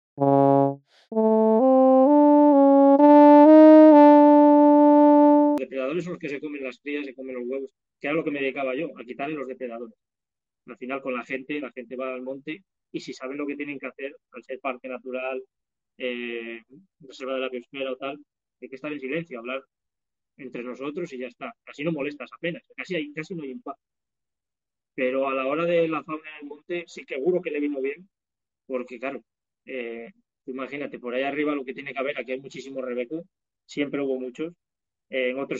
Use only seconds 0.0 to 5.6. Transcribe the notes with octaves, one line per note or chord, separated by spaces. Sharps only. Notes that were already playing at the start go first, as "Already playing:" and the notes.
C#3
A3
C4
D4
C#4
D4
D#4
D4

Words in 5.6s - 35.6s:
depredadores son los que se comen las crías, se comen los huevos, que era lo que me dedicaba yo, a quitarle los depredadores. Al final con la gente, la gente va al monte y si saben lo que tienen que hacer, al ser parque natural, eh, reserva de la biosfera o tal, hay que estar en silencio, hablar entre nosotros y ya está. Así no molestas apenas, casi, hay, casi no hay impacto. Pero a la hora de la fauna en el monte, sí que seguro que le vino bien, porque claro, eh, imagínate, por ahí arriba lo que tiene que haber, aquí hay muchísimos rebecos, siempre hubo muchos. Eh, en otros